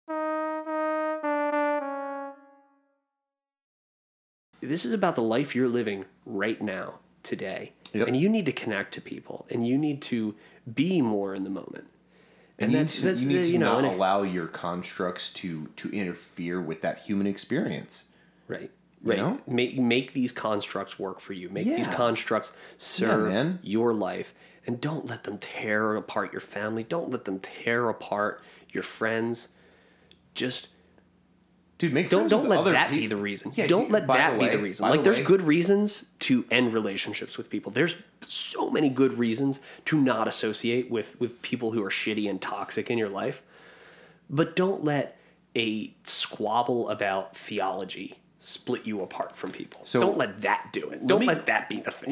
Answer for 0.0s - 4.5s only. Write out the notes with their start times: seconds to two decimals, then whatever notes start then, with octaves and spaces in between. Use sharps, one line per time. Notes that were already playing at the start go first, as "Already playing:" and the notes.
0.09 D#4
0.67 D#4
1.23 D4
1.52 D4
1.81 C#4